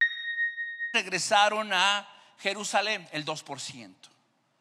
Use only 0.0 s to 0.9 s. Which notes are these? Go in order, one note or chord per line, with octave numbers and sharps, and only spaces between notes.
A#6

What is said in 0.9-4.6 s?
regresaron a Jerusalén? El 2%.